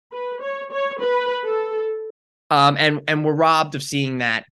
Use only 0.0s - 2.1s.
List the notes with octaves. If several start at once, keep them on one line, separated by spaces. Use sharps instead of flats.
B4
C#5
C#5
B4
A4